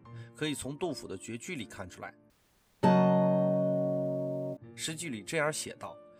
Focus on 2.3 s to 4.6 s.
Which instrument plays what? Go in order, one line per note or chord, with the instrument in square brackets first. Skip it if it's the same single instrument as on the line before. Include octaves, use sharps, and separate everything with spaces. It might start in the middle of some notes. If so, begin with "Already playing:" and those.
[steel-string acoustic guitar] C#3 F#3 A#3 D#5 F#5 A5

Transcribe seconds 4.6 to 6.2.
诗句里这样写道